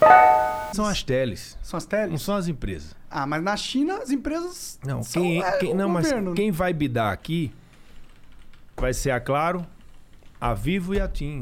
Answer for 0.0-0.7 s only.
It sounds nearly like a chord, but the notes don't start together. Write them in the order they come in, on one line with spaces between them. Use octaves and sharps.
D#5 A5 F#5